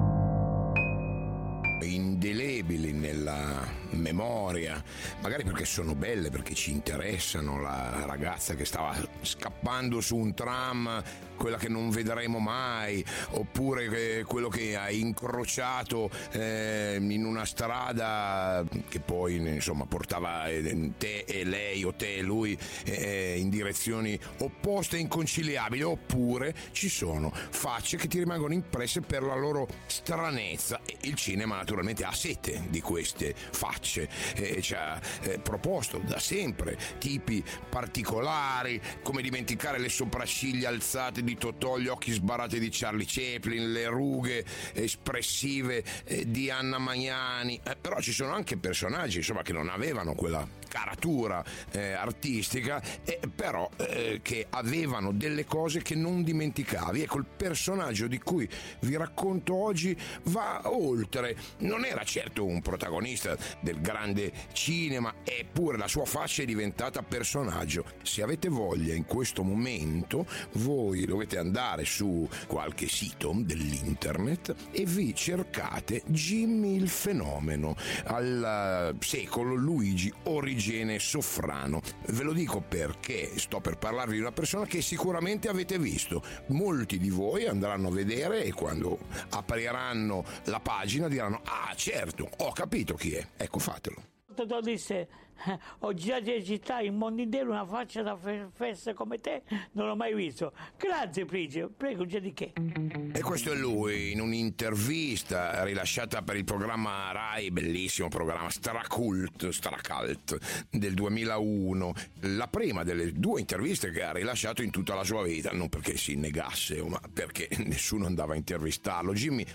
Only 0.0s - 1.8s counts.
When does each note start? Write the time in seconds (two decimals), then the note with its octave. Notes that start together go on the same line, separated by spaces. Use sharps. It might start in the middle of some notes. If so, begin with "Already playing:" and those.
Already playing: G#1 G2 D#3
0.76 D#7
1.64 D7